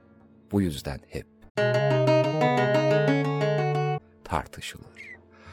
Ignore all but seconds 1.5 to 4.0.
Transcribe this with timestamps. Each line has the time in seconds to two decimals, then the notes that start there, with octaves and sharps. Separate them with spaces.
1.57 B2 G#3
1.74 G#3
1.80 C#3
1.90 C3 D#4
2.07 D#4
2.24 C#3 D#4
2.33 D#3
2.40 D3 B3
2.49 C#3
2.57 C3 G#3
2.69 C3
2.74 C#3 D#4
2.91 D3 G#3
3.08 C#4
3.24 C#4
3.41 G#3
3.58 F#4
3.75 F#4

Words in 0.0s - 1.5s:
Bu yüzden hep